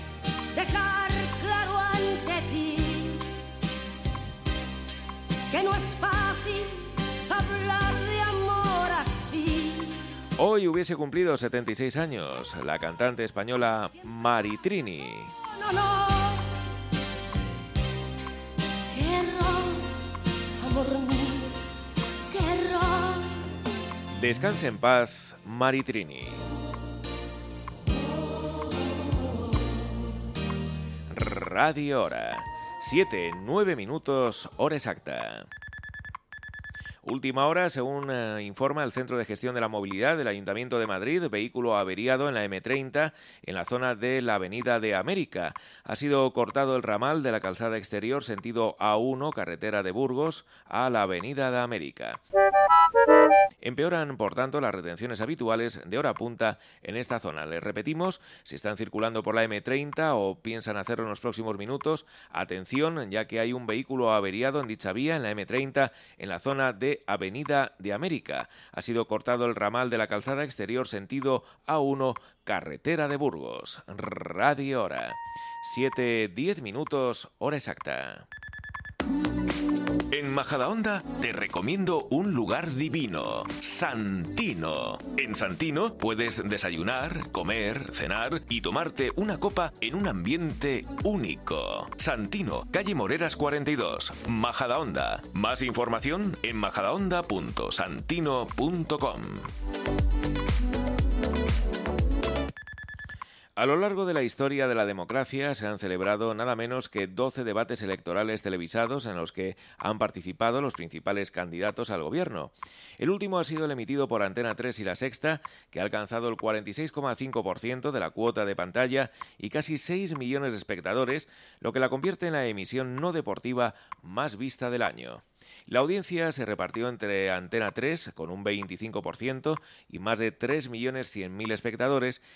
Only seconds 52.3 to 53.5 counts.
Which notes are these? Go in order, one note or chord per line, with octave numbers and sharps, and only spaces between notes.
G4 D5
D5 G5
G#5 B5 E6
A#4 C#5
D#4 A4 B4 D5
D5 G5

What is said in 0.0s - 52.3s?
dejar claro ante ti que no es fácil hablar de amor así. Hoy hubiese cumplido 76 años la cantante española Maritrini. No, no. Qué error, amor mío, Descanse en paz, Maritrini. Radio Hora. 7, 9 minutos, hora exacta. Última hora, según eh, informa el Centro de Gestión de la Movilidad del Ayuntamiento de Madrid, vehículo averiado en la M30 en la zona de la Avenida de América. Ha sido cortado el ramal de la calzada exterior sentido A1, carretera de Burgos, a la Avenida de América.